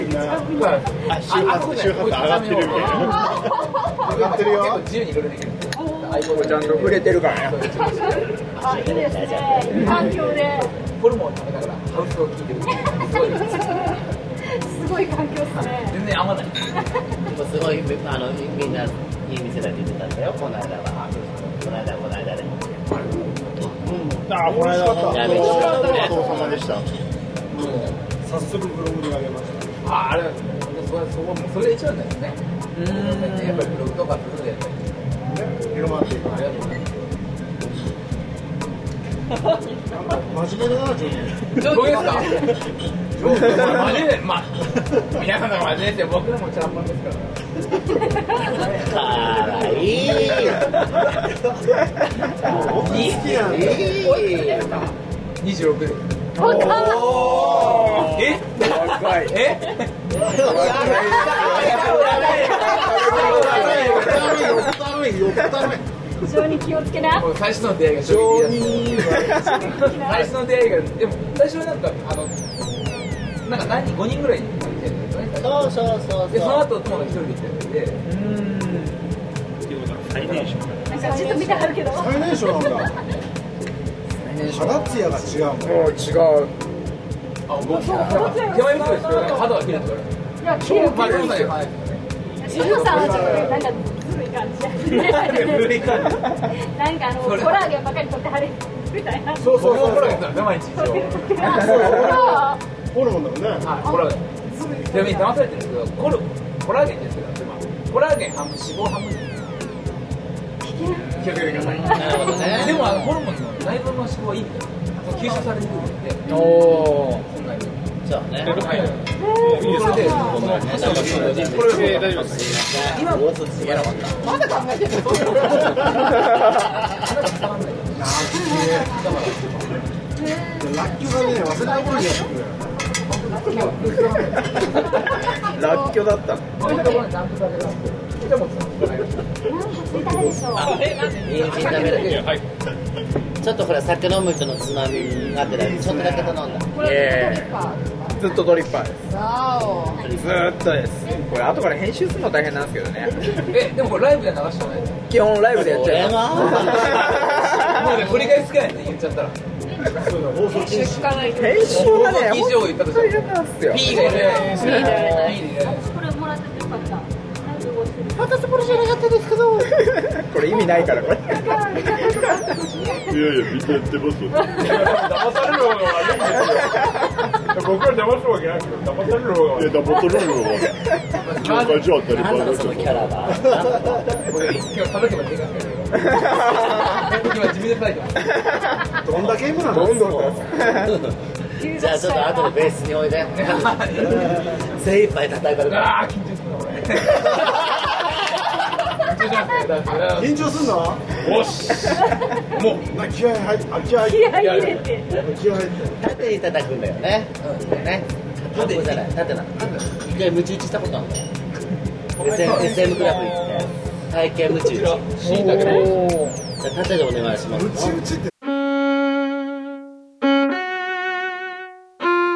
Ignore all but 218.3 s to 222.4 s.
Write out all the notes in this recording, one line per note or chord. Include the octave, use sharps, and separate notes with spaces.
C#4
C#4
F#4
F4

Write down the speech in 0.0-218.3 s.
なあ周波数上がってるみたいな。上がってるよ。結構自由にいろいろできるちゃんと触れてるからねあいいですね。環境で。ホルモンを食べながらハウスを聞い。てるすごい環境ですね。全然合わないもうすごいあのみんないい店だって言ってたんだよ。この間は。この間この間でああこの間はやめてくださいねお父様でした早速ブログに上げました。ああれ。それそこもうそれが一番だよね。やっぱりブログとかブログでやったり広まっていくありがとうございます真面目だなちょっどうですか僕は真面目まあ皆さんが真面目で僕らもチャランパンですからかわい。いい。い 26です え若いえ非常に気をつけな。最初の出会いが衝撃的だった最初の出会いがでも最初はなんかあの なんか何人5人ぐらいいて るんですよねそうそうそうでそのそう後友が一人で来てるんでなんかちょっと見てはるけど最年少なんだ。肌ツヤが違うんだ。もう違うあ僕手前味噌ですけど肌が綺麗って言われるいや綺麗。まあそうなんですよはいしのさんはちょっとねなんかずるい感じなんかあのコラーゲンばかり取ってはるみたいなそうそうそうコラーゲンなんですね毎日ホルモンだもんねはいコラーゲンちなみに騙されてるんですけどコルコラーゲンですけどまあコラーゲン半分脂肪半分気をつけてくださいなるほどねでもあのホルモンの内分の脂肪はいいみたいな吸収されにくいんでおおそんなにそうね。はい。それでこのこれで大丈夫です今もやらなかったまだ考えてるそういうことラッキョがね忘れた頃にやってくるらっきょだったちょっとこれ酒飲む人のつまみがてらちょっとだけ頼んだ。ええずっとドリッパーですずーっとです。これ後から編集するの大変なんですけどね。えでもこれライブで流してない基本ライブでやっちゃいます。はもうね繰り返すくらいって言っちゃったら。放送禁止編集。がね以上言ったとしたら大変なんですよ P が入れない P が入れないいこれもらっててよかったなんか動いてる これ意味ないからこれいやいやみんなやってますよ騙される方が悪いんですよ僕ら騙すわけなくて騙される方がいやダボトルールは業界上当たりなんだろ前うそのキャラが今日叩けばでかくなる今自分で叩いてますどんなのどんどんじゃあちょっと後でベースにおいで。精一杯叩いたるから。ああ緊張する。な 俺緊張すんの？よし。もうな気合入ってあ気合入っい入れて。て気合入って。縦に叩くんだよね。ね縦じゃない縦なの一回ムチ打ちしたことあるんだよ。SM, SM クラブ行って体験ムチ打ちじゃしいたけどあ縦でお願いしますうちうちって。